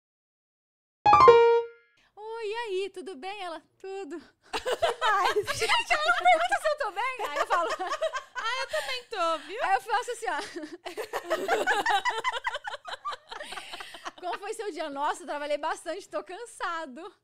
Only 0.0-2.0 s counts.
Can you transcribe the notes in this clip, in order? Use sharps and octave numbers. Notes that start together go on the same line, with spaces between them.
G#5
D6
C6
A#4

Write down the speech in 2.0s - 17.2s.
oi, e aí, tudo bem? Ela, tudo. que mais? Gente, ela não pergunta se eu tô bem. Aí eu falo, Também tô, viu? aí eu faço assim, ó. Como foi seu dia? Nossa, trabalhei bastante, tô cansado.